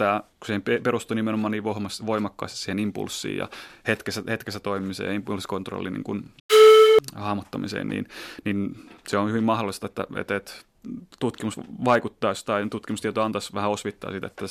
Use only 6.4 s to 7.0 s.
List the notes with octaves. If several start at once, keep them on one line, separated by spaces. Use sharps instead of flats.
A4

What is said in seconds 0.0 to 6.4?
tämä, kun se perustuu nimenomaan niin voimakkaasti siihen impulssiin ja hetkessä, hetkessä toimimiseen ja impulssikontrollin niin kuin